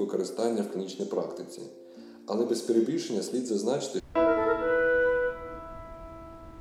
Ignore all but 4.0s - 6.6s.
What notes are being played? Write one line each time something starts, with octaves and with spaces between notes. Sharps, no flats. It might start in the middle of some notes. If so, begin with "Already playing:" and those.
E4 B4 E5
A#4
A4
A#4
B4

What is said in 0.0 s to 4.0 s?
використання в клінічній практиці. Але без перебільшення слід зазначити,